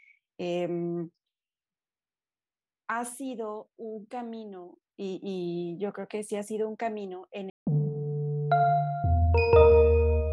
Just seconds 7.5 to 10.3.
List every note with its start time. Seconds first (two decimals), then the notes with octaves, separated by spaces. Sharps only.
7.67 D3
8.52 F5
9.04 E2
9.34 A#4 D#7
9.53 D#2 A#4 D#5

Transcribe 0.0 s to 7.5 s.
em, ha sido un camino, y, y, yo creo que sí ha sido un camino en